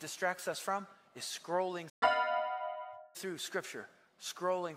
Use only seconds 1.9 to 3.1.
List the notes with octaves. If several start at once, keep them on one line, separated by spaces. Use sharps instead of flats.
D#5 F5 F#5 B5 F6 A6